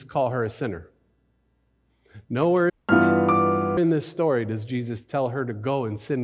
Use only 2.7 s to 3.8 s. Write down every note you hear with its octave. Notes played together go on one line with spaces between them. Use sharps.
G2 E3 B3 F4 F6
D6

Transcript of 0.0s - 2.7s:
call her a sinner. Nowhere